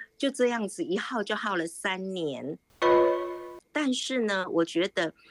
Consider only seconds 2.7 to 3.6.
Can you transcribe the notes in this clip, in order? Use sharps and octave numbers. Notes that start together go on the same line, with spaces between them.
F4 B4 C#5 D#5 B5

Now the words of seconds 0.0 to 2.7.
就这样子一耗就耗了三年。